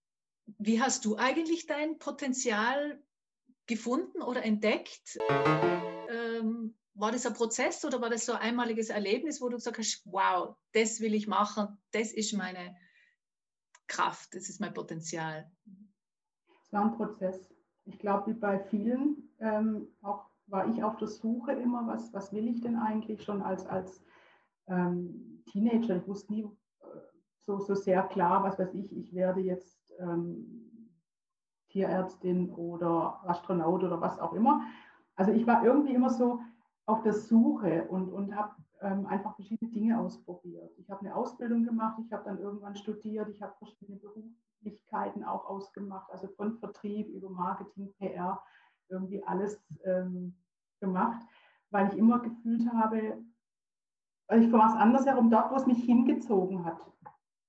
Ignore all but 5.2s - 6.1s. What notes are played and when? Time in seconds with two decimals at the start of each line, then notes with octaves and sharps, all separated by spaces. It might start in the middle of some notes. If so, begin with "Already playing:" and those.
Already playing: E4 A4 C#5
5.29 C#3
5.45 D#3
5.62 F3